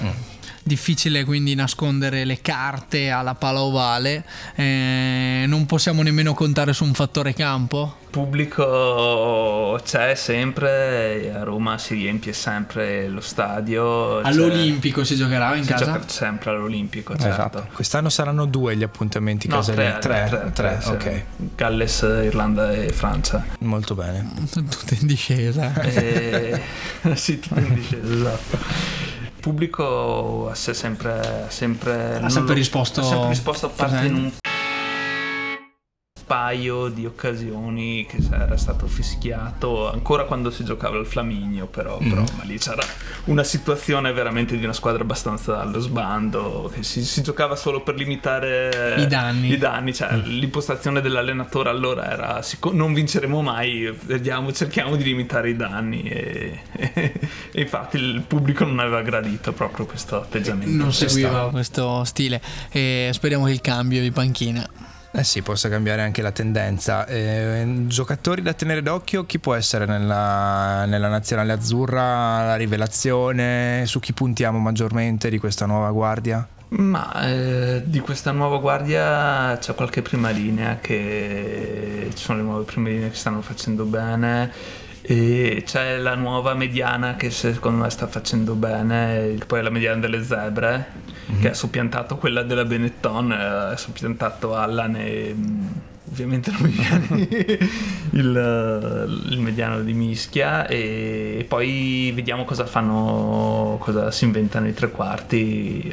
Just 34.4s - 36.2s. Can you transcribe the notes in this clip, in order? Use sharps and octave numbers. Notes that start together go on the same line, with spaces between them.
C#4 A4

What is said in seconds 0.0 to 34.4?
Mm difficile quindi nascondere le carte alla pala ovale, eh, non possiamo nemmeno contare su un fattore campo? pubblico c'è sempre, a Roma si riempie sempre lo stadio. All'Olimpico si giocherà in si casa? Gioca sempre all'Olimpico, certo. Esatto. Quest'anno saranno due gli appuntamenti no, casali? Tre, tre, tre, tre, tre ok. Galles, Irlanda e Francia. Molto bene. Tutte in discesa. E... sì, tutte in discesa, esatto pubblico si è sempre, sempre, ha sempre risposto, ha sempre risposto a parte in un